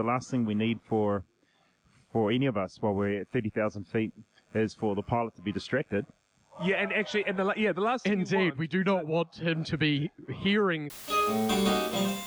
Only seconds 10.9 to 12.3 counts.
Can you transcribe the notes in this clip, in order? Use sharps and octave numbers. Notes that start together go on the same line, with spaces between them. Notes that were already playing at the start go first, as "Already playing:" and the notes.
D4 G#4 D#5
A2
D3 G3 F#4 G4 G5 C6
A#3 C#4 D#4 F#4 G4
A#2 F3 G3 F5
C5 F5